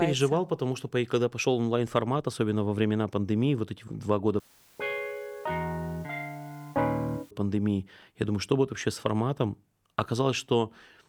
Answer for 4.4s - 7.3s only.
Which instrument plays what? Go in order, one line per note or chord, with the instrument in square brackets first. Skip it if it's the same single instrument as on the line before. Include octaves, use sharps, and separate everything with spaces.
[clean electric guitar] G#4 B4 C#5
[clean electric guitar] E2 F#4 A#5 [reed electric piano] D#5
[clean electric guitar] D3 F5
[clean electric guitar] D#2 A#2 [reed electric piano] C#4 D#4 B4